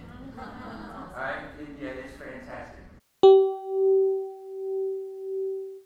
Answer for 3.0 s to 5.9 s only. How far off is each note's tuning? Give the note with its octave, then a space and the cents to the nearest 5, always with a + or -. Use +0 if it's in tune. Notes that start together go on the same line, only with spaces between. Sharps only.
G4 -30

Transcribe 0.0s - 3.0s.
All right, yeah, it's fantastic.